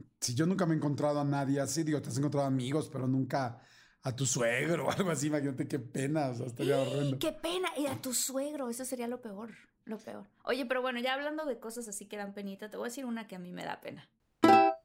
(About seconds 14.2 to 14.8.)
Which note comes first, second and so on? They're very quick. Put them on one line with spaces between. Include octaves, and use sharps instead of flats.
E4 G4 E5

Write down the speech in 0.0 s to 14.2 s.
Si yo nunca me he encontrado a nadie así, digo, te has encontrado amigos, pero nunca a tu suegro o algo así, imagínate qué pena, o sea, estaría horrendo. Qué pena. Y a tu suegro, eso sería lo peor. Lo peor. Oye, pero bueno, ya hablando de cosas así que dan penita, te voy a decir una que a mí me da pena.